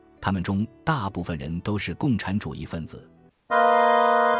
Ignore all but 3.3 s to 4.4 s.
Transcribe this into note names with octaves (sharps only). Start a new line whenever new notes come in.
A#3 B4 D#5 F5 C6